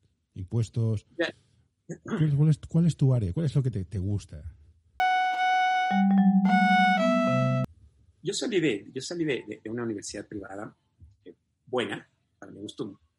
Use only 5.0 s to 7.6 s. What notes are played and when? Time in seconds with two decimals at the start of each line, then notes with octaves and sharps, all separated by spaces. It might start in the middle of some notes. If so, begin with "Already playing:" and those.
Already playing: F#5
5.36 F#5
5.91 G3
6.10 G3
6.18 F#3
6.45 A3 F#5
7.00 B3 E5
7.27 C3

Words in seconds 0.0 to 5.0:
impuestos? ¿Cuál es, tu área? ¿Cuál es lo que te, gusta?